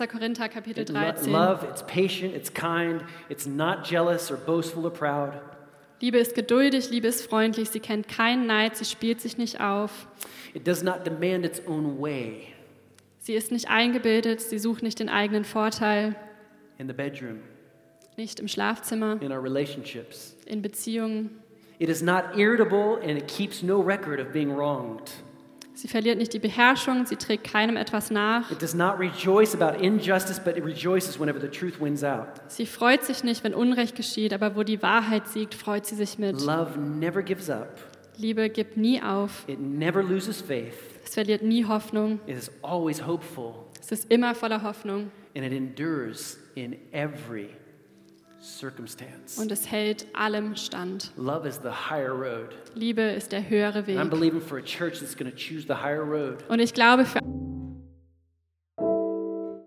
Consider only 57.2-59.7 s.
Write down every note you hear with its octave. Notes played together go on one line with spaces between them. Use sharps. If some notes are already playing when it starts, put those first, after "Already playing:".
Already playing: E2 D3 C4
G3 E4 A4 E5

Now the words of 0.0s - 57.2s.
Korinther Kapitel Lo- 13. Love, it's patient, it's kind, it's not jealous or boastful or proud. Liebe ist geduldig, Liebe ist freundlich, sie kennt keinen Neid, sie spielt sich nicht auf. It does not demand its own way Sie ist nicht eingebildet, sie sucht nicht den eigenen Vorteil, in the bedroom, nicht im Schlafzimmer, in our relationships. in Beziehungen. It is not irritable and it keeps no record of being wronged. Sie verliert nicht die Beherrschung, sie trägt keinem etwas nach. It does not rejoice about injustice, but it rejoices whenever the truth wins out. Sie freut sich nicht, wenn Unrecht geschieht, aber wo die Wahrheit siegt, freut sie sich mit. Love never gives up, Liebe gibt nie auf, it never loses faith, es verliert nie Hoffnung, it is always hopeful, es ist immer voller Hoffnung and it endures in every circumstance. und es hält allem stand. Love is the higher road. Liebe ist der höhere And I'm Weg. believing for a church that's going to choose the higher road Und ich glaube für